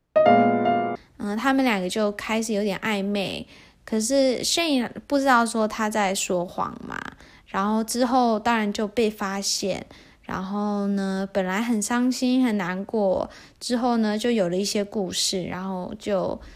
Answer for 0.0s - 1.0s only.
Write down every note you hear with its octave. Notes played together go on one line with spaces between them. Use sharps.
D#5
A#2 G#3 B3 F5
F5